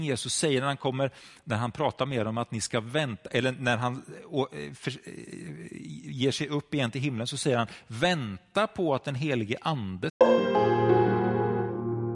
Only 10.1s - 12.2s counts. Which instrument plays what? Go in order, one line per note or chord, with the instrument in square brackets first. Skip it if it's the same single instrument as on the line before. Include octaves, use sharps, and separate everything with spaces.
[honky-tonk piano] A#3 C5
G3
A#2 G#4
A#2
G3 F#4
G3
A#2
A#3
A#2
A#2
A#2